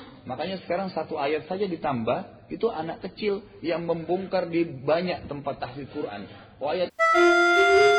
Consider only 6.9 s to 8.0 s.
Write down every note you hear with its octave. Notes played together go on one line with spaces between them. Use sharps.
E5
F4 F5
G4
G#4